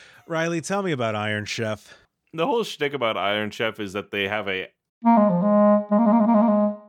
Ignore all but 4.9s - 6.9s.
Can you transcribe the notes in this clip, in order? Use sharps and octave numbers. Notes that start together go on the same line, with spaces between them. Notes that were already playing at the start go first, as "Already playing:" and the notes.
A#3
G#3
F3
G#3
G#3
A#3
G#3
A#3
G#3
A#3
G#3
A#3
G#3